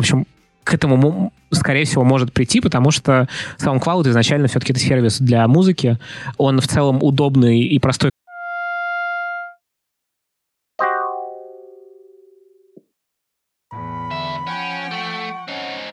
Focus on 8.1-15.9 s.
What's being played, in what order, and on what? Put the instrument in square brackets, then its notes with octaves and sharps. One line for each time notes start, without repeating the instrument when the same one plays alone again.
[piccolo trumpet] F5
[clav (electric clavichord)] F#4 G4 C5 D#5
[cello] E2 [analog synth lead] A2 [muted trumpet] B5
[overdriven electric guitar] G#2 E5 [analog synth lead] D3
[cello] F3 G5 [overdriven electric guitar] C#4 [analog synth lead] F#5
[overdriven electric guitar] A3 [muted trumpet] C#6
[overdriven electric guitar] C4 D#4 [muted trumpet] C#4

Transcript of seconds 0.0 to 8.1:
общем, к этому, скорее всего, может прийти, потому что SoundCloud изначально все-таки это сервис для музыки. Он в целом удобный и простой,